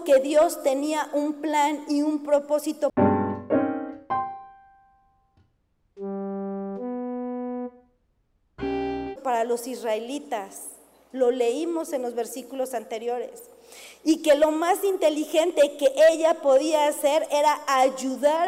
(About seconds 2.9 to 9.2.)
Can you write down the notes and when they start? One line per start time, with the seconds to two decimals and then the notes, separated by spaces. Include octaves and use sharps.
2.97 G2 B2 G#3 C#4 D5
3.50 C4 C#4 D#4 A#4 C#5
4.10 G5 C6
5.99 G3
6.78 B3
8.58 B1 C#4 G4